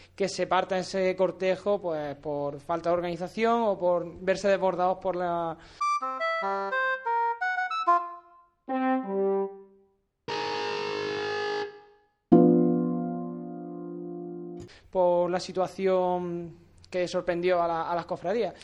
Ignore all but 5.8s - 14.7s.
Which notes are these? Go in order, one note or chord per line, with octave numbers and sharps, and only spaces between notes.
D6
C4
E5
G3
C5
A#4
F#5
F#5
E6
F4
C4
G3
G#4 A#4
F3 B3 D4 F4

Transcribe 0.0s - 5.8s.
que se parta ese cortejo pues por falta de organización o por verse desbordados por la